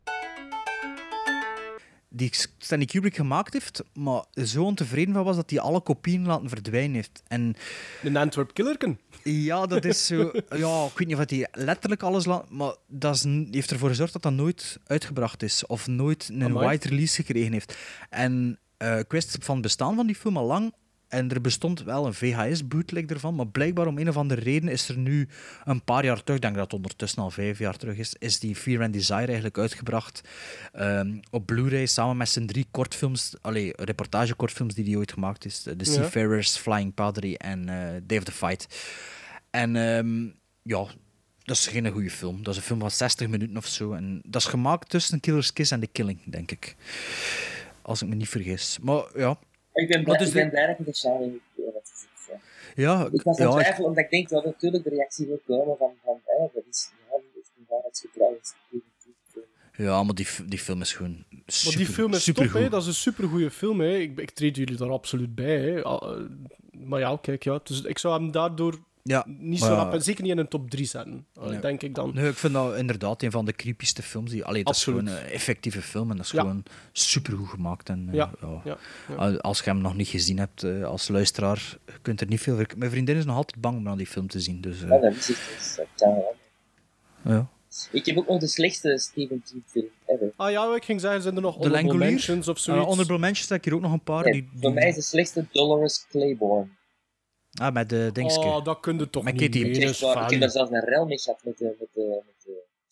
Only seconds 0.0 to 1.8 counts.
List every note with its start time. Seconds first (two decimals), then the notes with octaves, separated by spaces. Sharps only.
0.07 A4 F#5
0.22 E4
0.36 C#4
0.52 A4
0.66 A4 G5
0.82 C#4
0.97 E4
1.12 A4
1.26 C#4 A5
1.41 A3
1.57 E4